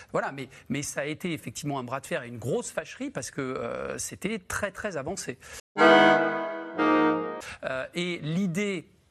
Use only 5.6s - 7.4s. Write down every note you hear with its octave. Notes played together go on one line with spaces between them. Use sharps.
D#3 G#3 B3 E4
G#2 F3 A#3 D#4